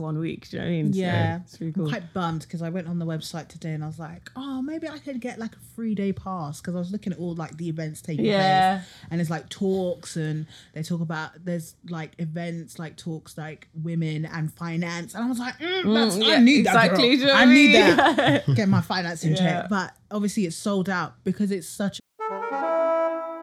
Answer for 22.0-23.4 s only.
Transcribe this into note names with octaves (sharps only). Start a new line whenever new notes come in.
A4
G3
A#4
C#4
E4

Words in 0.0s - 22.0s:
one week. Do you know what I mean? So Yeah, it's really I'm quite bummed because I went on the website today and I was like, oh, maybe I could get like a three day pass because I was looking at all like the events taking Yeah. place and there's like talks and they talk about there's like events like talks like women and finance and I was like, mm, that's, yeah, I need that. exactly, you know I I need that. Get my finance in Yeah. check, but obviously it's sold out because it's such